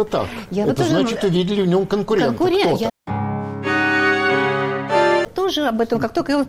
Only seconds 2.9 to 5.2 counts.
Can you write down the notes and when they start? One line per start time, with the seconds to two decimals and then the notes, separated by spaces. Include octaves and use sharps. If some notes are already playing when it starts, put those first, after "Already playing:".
3.07 C#2 G#2 G#3
3.64 D#4 G4 C#5 F#5
4.28 C#3
4.90 F4 G4 A4 D5 D#5 A5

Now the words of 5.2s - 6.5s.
тоже об этом. Как только я вот